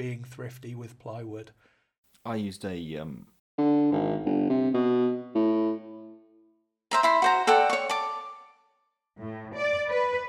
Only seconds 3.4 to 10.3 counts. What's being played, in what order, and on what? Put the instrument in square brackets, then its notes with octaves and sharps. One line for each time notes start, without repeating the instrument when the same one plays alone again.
[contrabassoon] D3
G#1
G1
C3
B2
A2
[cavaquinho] C5 E5 A#5
E4 B5 C6
F#4 C5 A#5
A4 D5 F#5 G5
C#5 C#6
A5 D6
[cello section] A2
D5
B4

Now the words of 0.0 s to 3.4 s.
being thrifty with plywood. I used a um,